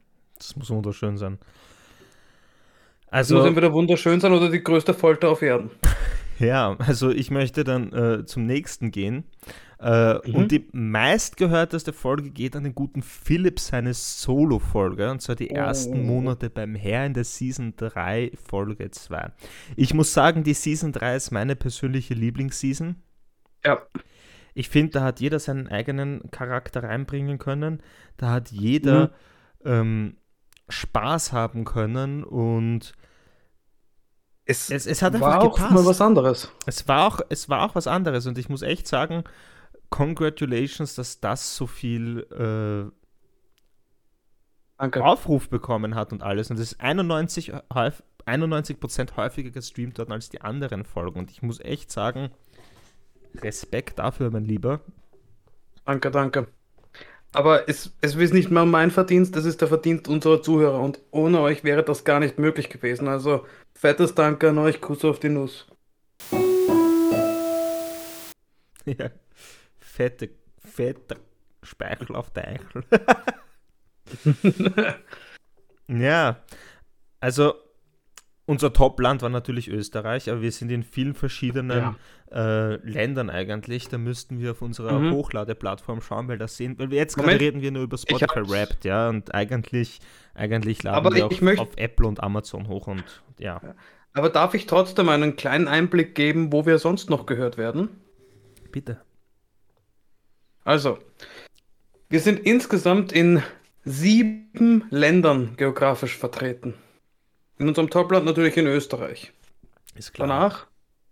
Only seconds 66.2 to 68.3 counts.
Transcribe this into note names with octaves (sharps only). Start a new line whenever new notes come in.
F#4
E4
E5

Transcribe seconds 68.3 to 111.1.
Ja, fette, fette Speichel auf der Eichel. ja, also unser Top-Land war natürlich Österreich, aber wir sind in vielen verschiedenen ja. äh, Ländern eigentlich. Da müssten wir auf unserer mhm. Hochladeplattform schauen, weil das sehen, weil wir jetzt gerade reden wir nur über Spotify Wrapped, ja, und eigentlich, eigentlich laden aber wir auch möchte, auf Apple und Amazon hoch und ja. Aber darf ich trotzdem einen kleinen Einblick geben, wo wir sonst noch gehört werden? Bitte. Also, wir sind insgesamt in sieben Ländern geografisch vertreten. In unserem Topland natürlich in Österreich. Ist klar. Danach